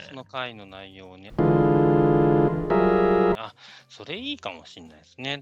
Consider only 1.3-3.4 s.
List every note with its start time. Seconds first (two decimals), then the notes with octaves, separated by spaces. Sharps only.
1.39 D3 E3 G#3 F4
2.70 F#3 G3 F4 G#4 A#4 E5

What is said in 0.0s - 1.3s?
その回の内容に。